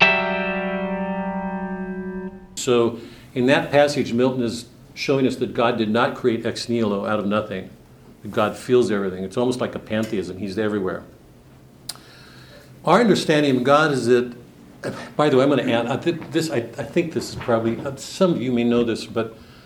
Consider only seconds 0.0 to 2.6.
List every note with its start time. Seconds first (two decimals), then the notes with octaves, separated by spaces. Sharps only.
0.02 F#3 G3 G4 E5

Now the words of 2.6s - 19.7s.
So in that passage, Milton is showing us that God did not create ex nihilo out of nothing. God fills everything. It's almost like a pantheism. He's everywhere. Our understanding of God is that by the way, I'm going to add I thi- this. I, I think this is probably uh, some of you may know this, but